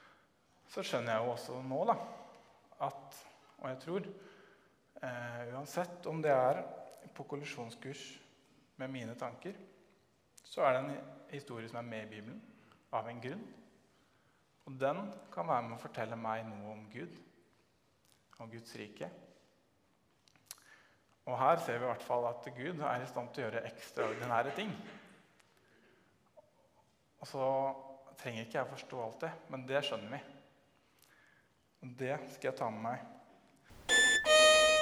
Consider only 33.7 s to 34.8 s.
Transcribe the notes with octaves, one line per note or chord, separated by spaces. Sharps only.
A6
D#5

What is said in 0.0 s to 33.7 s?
så skjønner jeg jo også nå da, at Og jeg tror eh, uansett om det er på kollisjonskurs med mine tanker, så er det en historie som er med i Bibelen av en grunn. Og den kan være med å fortelle meg noe om Gud, og Guds rike. Og her ser vi i hvert fall at Gud er i stand til å gjøre ekstraordinære ting. Og så trenger ikke jeg forstå alt det, men det skjønner vi. Og det skal jeg ta med meg.